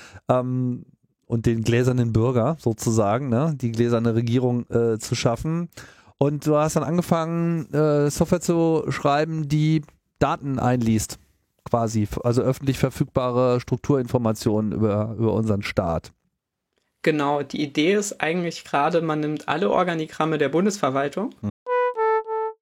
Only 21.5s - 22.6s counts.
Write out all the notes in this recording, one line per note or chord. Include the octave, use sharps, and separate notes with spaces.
B4
A4
A4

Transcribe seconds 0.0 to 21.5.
Ähm, und den gläsernen Bürger sozusagen, ne, die gläserne Regierung äh, zu schaffen. Und du hast dann angefangen, äh, Software zu schreiben, die Daten einliest. quasi, also öffentlich verfügbare Strukturinformationen über, über unseren Staat. Genau, die Idee ist eigentlich gerade, man nimmt alle Organigramme der Bundesverwaltung mhm.